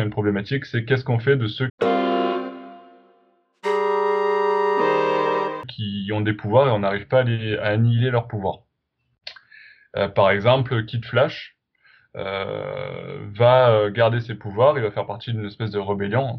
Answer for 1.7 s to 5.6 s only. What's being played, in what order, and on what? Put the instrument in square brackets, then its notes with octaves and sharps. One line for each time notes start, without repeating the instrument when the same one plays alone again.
[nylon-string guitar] G3 F4 [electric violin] C4 [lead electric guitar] F#4 F5 [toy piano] A#4
[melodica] G3 A#5 [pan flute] G#4
[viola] D#3 C5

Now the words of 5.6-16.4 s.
qui ont des pouvoirs et on n'arrive pas à, les- à annihiler leurs pouvoirs. Euh, par exemple, Kid Flash euh, va euh, garder ses pouvoirs, il va faire partie d'une espèce de rébellion,